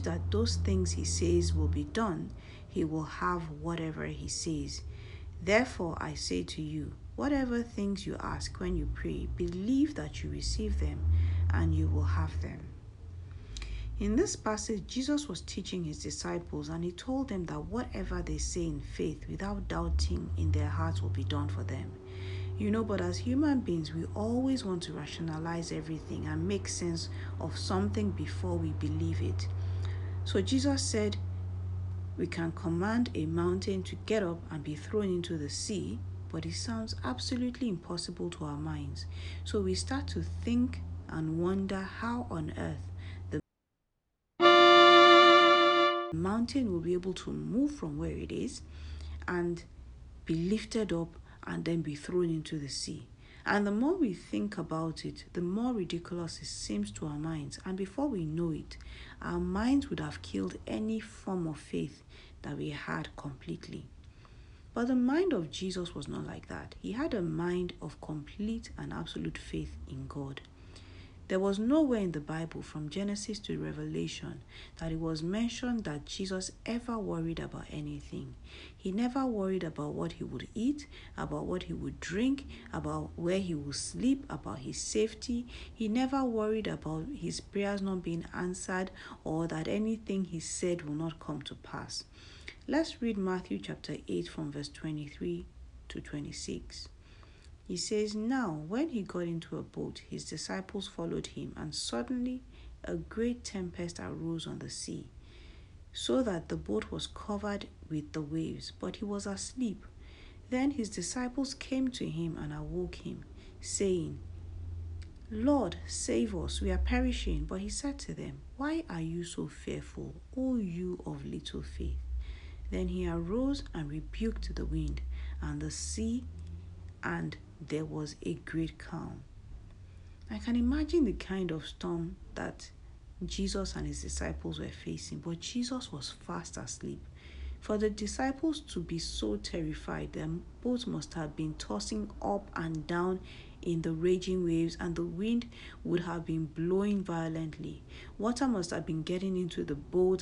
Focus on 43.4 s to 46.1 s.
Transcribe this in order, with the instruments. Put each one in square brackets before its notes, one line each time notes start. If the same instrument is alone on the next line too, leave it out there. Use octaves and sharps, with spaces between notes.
[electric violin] F4 D5